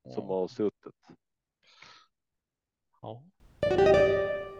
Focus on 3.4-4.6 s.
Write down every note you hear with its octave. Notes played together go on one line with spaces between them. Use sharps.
D5
F#4
G4
D#5
D5